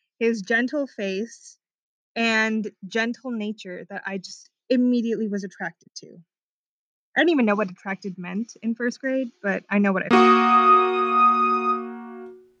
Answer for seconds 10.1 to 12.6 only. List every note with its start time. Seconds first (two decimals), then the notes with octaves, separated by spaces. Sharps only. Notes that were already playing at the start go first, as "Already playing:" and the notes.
10.11 A#3 F#4 D#6